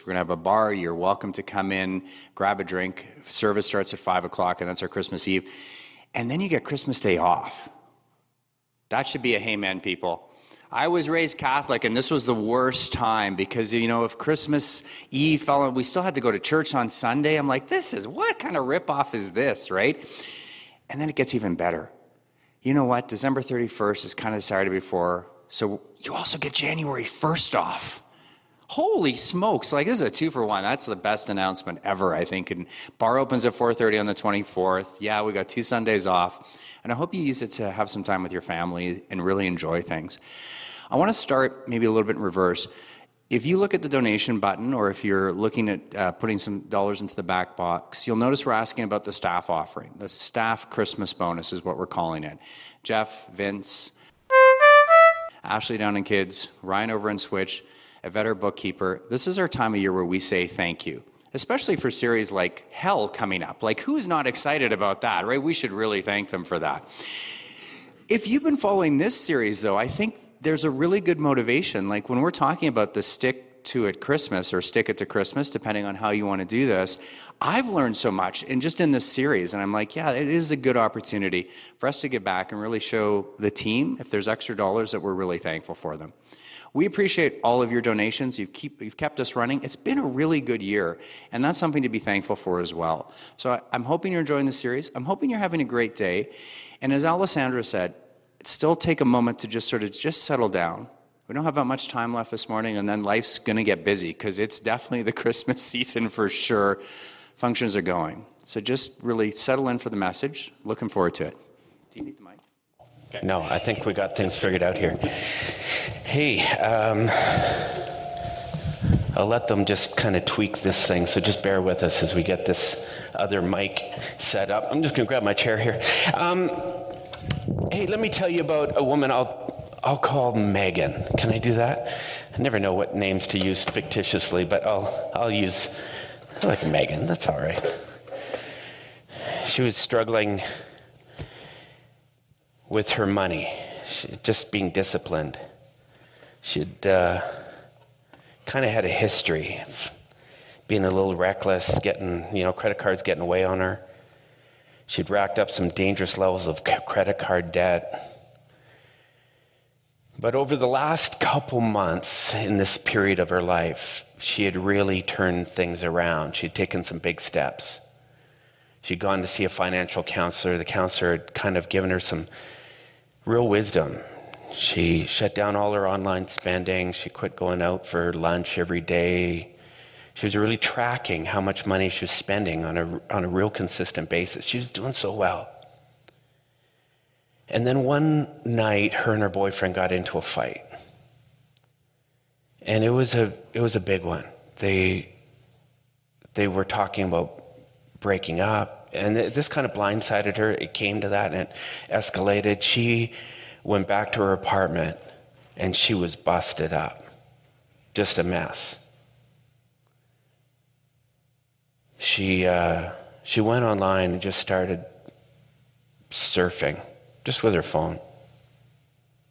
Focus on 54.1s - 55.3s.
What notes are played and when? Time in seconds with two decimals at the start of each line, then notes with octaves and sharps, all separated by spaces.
54.32 C5
54.61 D5
54.89 E5